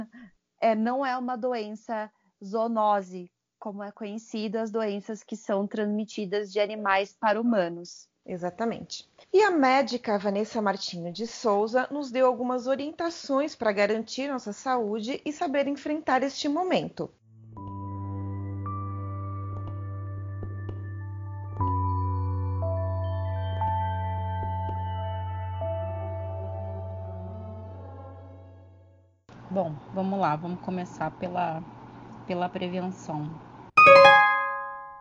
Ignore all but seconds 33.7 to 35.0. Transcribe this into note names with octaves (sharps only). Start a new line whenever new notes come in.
D#6
C#5
C6
G#5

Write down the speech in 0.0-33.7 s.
é. não é uma doença zoonose, como é conhecido as doenças que são transmitidas de animais para humanos. Exatamente. E a médica Vanessa Martinho de Souza nos deu algumas orientações para garantir nossa saúde e saber enfrentar este momento. Bom, vamos lá, vamos começar pela, pela prevenção